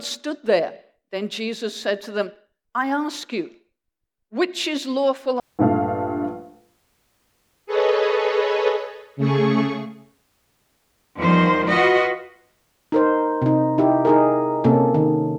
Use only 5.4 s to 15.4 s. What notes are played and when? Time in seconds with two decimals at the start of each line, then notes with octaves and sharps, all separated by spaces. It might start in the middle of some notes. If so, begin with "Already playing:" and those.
5.59 A#1 G2 A3 F5
7.66 G#4 A4 B4 C#5 D#5
9.16 C#3 A3 G#4 C#6
11.16 E2 D#3 F3 G3 C5
11.66 F4 F#4 B4 D#5
12.92 D#4 A#4 C5
13.42 C3 D#4
13.78 D#4 E4 G4
14.05 D#4 G#4 A#4
14.64 C3 A#3 C#4 A4
14.94 D#3